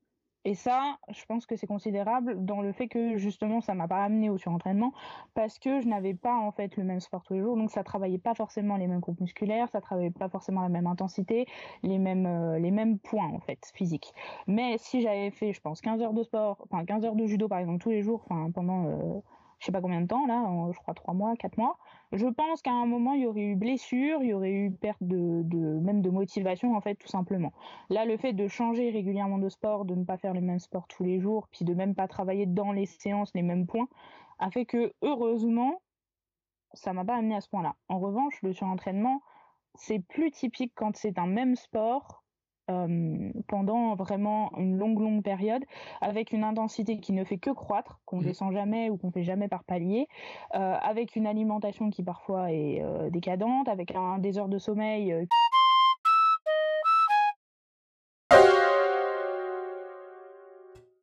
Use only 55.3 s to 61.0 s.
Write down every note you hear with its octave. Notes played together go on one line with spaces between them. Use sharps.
A#5
C6
E6
D#5
E6
G#5
F#4 G4 C5 C#5 D#5 F5